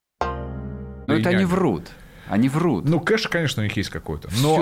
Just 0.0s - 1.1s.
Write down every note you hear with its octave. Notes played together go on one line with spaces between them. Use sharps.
C#2 C3 F3 G3 G#3 A#4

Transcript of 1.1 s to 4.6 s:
Но это они врут. Они врут. Ну, кэш, конечно, у них есть какой-то. Но Все.